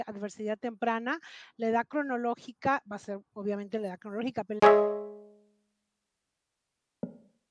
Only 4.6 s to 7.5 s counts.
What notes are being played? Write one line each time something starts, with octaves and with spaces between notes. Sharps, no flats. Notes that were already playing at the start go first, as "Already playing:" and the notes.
G#3 G#4 C#5 D#5 E5